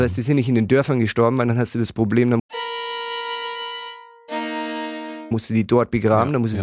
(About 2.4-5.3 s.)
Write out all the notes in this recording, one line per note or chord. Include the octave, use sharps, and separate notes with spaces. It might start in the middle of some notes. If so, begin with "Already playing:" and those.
A#4 B5
A#3 D#4